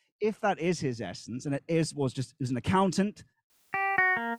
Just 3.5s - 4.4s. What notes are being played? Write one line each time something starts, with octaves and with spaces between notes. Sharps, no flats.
G4
F#4
A#3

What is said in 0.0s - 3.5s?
if that is his essence, and it is was just is an accountant,